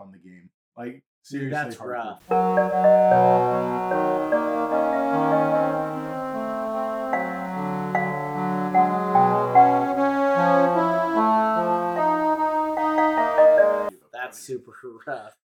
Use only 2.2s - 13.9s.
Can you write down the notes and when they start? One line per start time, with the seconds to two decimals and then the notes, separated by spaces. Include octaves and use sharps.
2.30 F#3 A#4
2.57 D5
2.71 F#3
2.84 D#5
3.11 B2 C#5
3.51 F#3
3.91 D#3 C#5
4.32 A#3 D5
4.72 C#4 D#5
4.93 E5
5.13 D#3
5.32 D#5
5.52 C4 D#5
5.93 C4
6.34 A3
6.74 C4
7.13 F#3 F5
7.54 D3
7.95 D3 F5
8.35 F#3
8.75 G#3 F#5
9.14 B2 G5
9.55 C#4 F#5
9.96 C#4
10.36 F3
10.75 E4
11.16 A3 F5
11.56 F3
11.96 D#4 E5
12.38 D#4
12.77 D#4 F5
12.98 F5
13.18 A#3 E5
13.38 D#5
13.58 G#3 D5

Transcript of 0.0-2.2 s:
on the game like seriously Dude, that's rough.